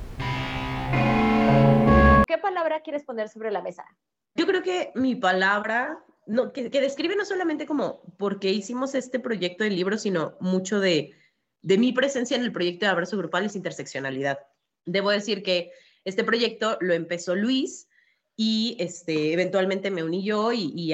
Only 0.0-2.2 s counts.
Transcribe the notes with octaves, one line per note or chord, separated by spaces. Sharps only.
C3 B5
A3 B3 D4 F4 C#5
C#3
C#2 C#3 G#3 C#5